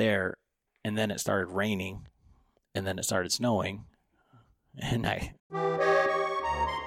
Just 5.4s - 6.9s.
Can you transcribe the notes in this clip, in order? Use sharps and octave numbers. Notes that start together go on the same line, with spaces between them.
E3 G4
G4 C#5 D#5
C#6
D2 A#5
C6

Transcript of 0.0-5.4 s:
there. And then it started raining and then it started snowing. And I,